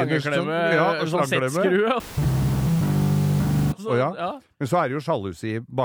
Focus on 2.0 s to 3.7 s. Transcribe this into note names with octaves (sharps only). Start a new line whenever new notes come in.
D3
C2 C3 E3
D3 G3
D3 G3
E3
D3 G3
D2 D3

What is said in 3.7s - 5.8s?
så- Å, ja. ja. Men så er det jo sjalusi.